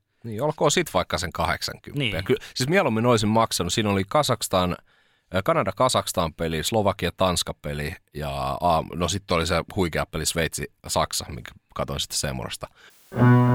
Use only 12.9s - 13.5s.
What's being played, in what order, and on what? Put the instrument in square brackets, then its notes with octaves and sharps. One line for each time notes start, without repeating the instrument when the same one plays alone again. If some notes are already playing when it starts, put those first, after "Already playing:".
[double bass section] B2